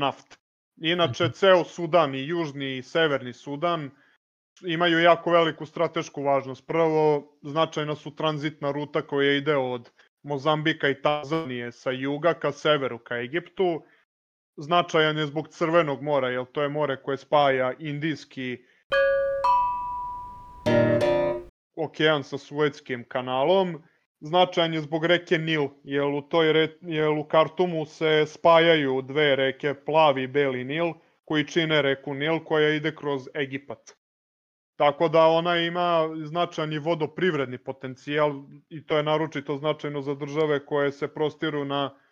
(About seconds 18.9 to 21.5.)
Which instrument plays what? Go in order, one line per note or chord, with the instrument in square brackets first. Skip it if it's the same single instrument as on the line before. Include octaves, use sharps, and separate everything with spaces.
[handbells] C#5 D6 G#6
B5 D6
[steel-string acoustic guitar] G2 A#2 D#3
F2 D3 A5